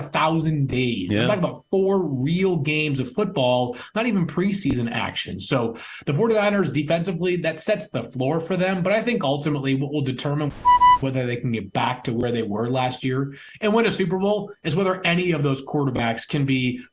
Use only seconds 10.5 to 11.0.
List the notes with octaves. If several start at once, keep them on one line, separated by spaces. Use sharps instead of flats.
B5
B5